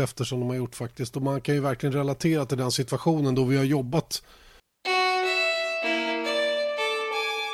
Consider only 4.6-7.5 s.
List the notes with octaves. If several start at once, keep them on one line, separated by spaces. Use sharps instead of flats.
F#4
E5
A#3 E4
D5
A4 D6
G#5 D6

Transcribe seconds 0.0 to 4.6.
efter som de har gjort faktiskt. Och man kan ju verkligen relatera till den situationen då vi har jobbat